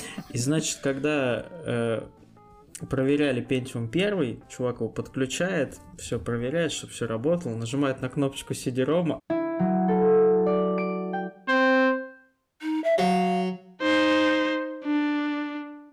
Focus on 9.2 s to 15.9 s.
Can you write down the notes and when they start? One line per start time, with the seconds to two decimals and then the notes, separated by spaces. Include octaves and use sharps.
9.30 E4
9.59 F#3
9.88 A4
10.46 D5
10.78 D7
11.13 G5
11.48 C4 C5
12.62 D#4
12.84 E5
12.98 F#3 F5
13.82 D#4 C5
14.85 D4